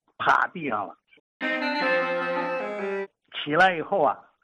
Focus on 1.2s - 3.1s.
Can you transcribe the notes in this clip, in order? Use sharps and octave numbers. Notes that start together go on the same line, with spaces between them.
C4 D#4
D4
D4
F3 C4
C4
C4
D4
C4
G#3
G3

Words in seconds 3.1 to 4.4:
起来以后啊，